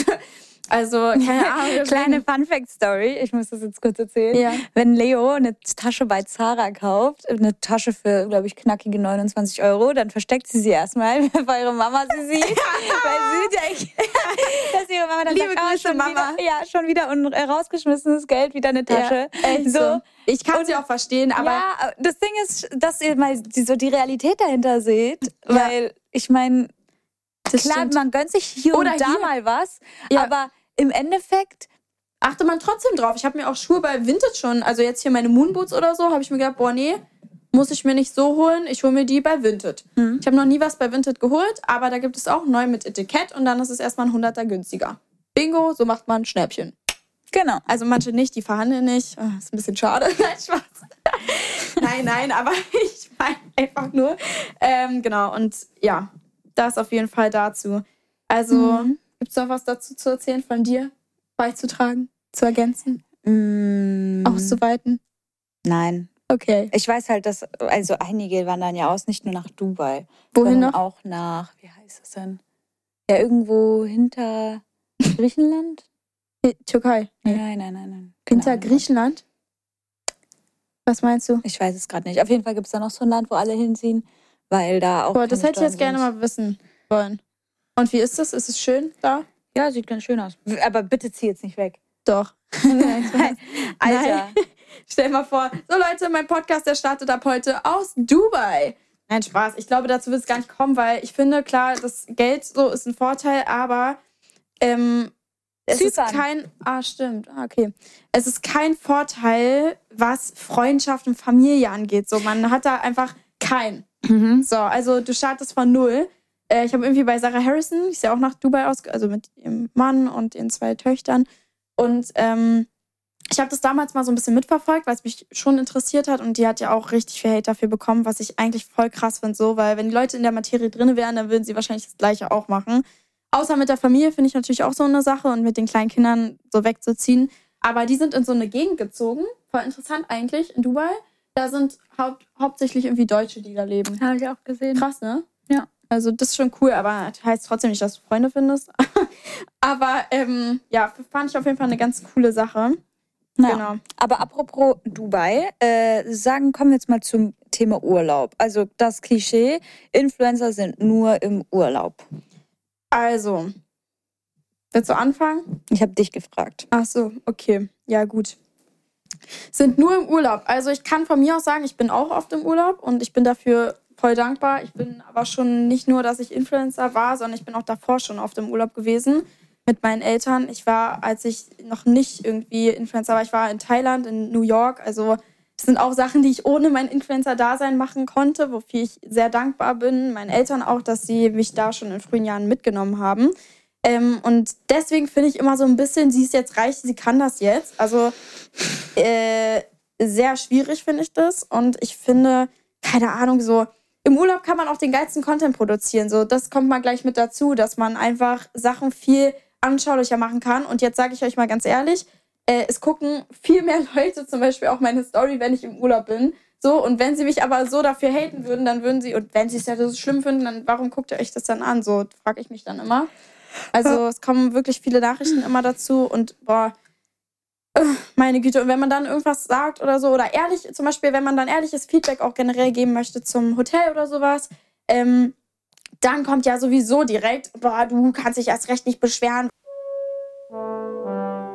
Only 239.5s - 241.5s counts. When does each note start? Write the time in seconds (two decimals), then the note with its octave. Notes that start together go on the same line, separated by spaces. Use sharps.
239.66 C#5
240.52 D2 C#3 A3 B4
241.04 G3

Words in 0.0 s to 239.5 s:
also, keine Ahnung. Kleine Fun-Fact-Story, ich muss das jetzt kurz erzählen. Ja. Wenn Leo eine Tasche bei Zara kauft, eine Tasche für, glaube ich, knackige 29 Euro, dann versteckt sie sie erstmal, bevor ihre Mama sie sieht. weil sie denkt, dass ihre Mama dann Liebe sagt, oh, Grüße, schon Mama. Wieder, ja, schon wieder un rausgeschmissenes Geld, wieder eine Tasche. Ja, echt so. so. Ich kann sie auch verstehen, aber ja, das Ding ist, dass ihr mal die, so die Realität dahinter seht, Ja. weil ich meine, klar, stimmt. man gönnt sich hier Oder und da hier. mal was, Ja. aber im Endeffekt achte man trotzdem drauf. Ich habe mir auch Schuhe bei Vintage schon, also jetzt hier meine Moonboots oder so, habe ich mir gedacht, boah, nee, muss ich mir nicht so holen. Ich hole mir die bei Vinted. Ich habe noch nie was bei Vinted geholt, aber da gibt es auch neu mit Etikett und dann ist es erstmal ein 100er günstiger. Bingo, so macht man Schnäppchen. Genau. Also manche nicht, die verhandeln nicht. Ah, ist ein bisschen schade. Nein, Spaß. nein, nein, aber ich meine einfach nur. Ähm, genau, und ja, das auf jeden Fall dazu. Also, Mhm. Gibt's noch was dazu zu erzählen von dir? Beizutragen, zu ergänzen, Mm, auszuweiten? Nein. Okay. Ich weiß halt, dass, also einige wandern ja aus, nicht nur nach Dubai. Wohin noch? auch nach, wie heißt es denn? Ja, irgendwo hinter Griechenland? Türkei. Nee. Nein, nein, nein, nein. Hinter Ahnung. Griechenland? Was meinst du? Ich weiß es gerade nicht. Auf jeden Fall gibt es da noch so ein Land, wo alle hinziehen, weil da auch. Boah, das hätte ich jetzt Steuern gerne sind. mal wissen wollen. Und wie ist es? Ist es schön da? Ja, sieht ganz schön aus. Aber bitte zieh jetzt nicht weg. Doch. Alter. Stell mal vor, so Leute, mein Podcast, der startet ab heute aus Dubai. Nein, Spaß. Ich glaube, dazu wird es gar nicht kommen, weil ich finde, klar, das Geld so ist ein Vorteil, aber ähm, es Zypern. ist kein. Ah, stimmt. Ah, okay. Es ist kein Vorteil, was Freundschaft und Familie angeht. So, man hat da einfach keinen. Mhm. So, also du startest von null. Äh, ich habe irgendwie bei Sarah Harrison, die ist ja auch nach Dubai aus, also mit ihrem Mann und ihren zwei Töchtern. Und ähm, ich habe das damals mal so ein bisschen mitverfolgt, weil es mich schon interessiert hat und die hat ja auch richtig viel Hate dafür bekommen, was ich eigentlich voll krass finde, so, weil wenn die Leute in der Materie drin wären, dann würden sie wahrscheinlich das Gleiche auch machen. Außer mit der Familie finde ich natürlich auch so eine Sache und mit den kleinen Kindern so wegzuziehen. Aber die sind in so eine Gegend gezogen, voll interessant eigentlich, in Dubai. Da sind haupt, hauptsächlich irgendwie Deutsche, die da leben. Habe ich auch gesehen. Krass, ne? Also das ist schon cool, aber das heißt trotzdem nicht, dass du Freunde findest. aber ähm, ja, fand ich auf jeden Fall eine ganz coole Sache. Ja. Genau. Aber apropos Dubai, äh, sagen, kommen wir jetzt mal zum Thema Urlaub. Also das Klischee, Influencer sind nur im Urlaub. Also, willst du anfangen? Ich habe dich gefragt. Ach so, okay. Ja, gut. Sind nur im Urlaub. Also ich kann von mir aus sagen, ich bin auch oft im Urlaub und ich bin dafür voll dankbar. Ich bin aber schon nicht nur, dass ich Influencer war, sondern ich bin auch davor schon oft im Urlaub gewesen mit meinen Eltern. Ich war, als ich noch nicht irgendwie Influencer war, ich war in Thailand, in New York. Also das sind auch Sachen, die ich ohne mein Influencer-Dasein machen konnte, wofür ich sehr dankbar bin. Meinen Eltern auch, dass sie mich da schon in frühen Jahren mitgenommen haben. Ähm, und deswegen finde ich immer so ein bisschen, sie ist jetzt reich, sie kann das jetzt. Also äh, sehr schwierig finde ich das. Und ich finde, keine Ahnung, so im Urlaub kann man auch den geilsten Content produzieren. So, das kommt mal gleich mit dazu, dass man einfach Sachen viel anschaulicher machen kann. Und jetzt sage ich euch mal ganz ehrlich, äh, es gucken viel mehr Leute zum Beispiel auch meine Story, wenn ich im Urlaub bin. So, und wenn sie mich aber so dafür haten würden, dann würden sie, und wenn sie es ja so schlimm finden, dann warum guckt ihr euch das dann an? So frage ich mich dann immer. Also es kommen wirklich viele Nachrichten immer dazu und boah, meine Güte. Und wenn man dann irgendwas sagt oder so, oder ehrlich, zum Beispiel, wenn man dann ehrliches Feedback auch generell geben möchte zum Hotel oder sowas, ähm, dann kommt ja sowieso direkt, boah, du kannst dich erst recht nicht beschweren.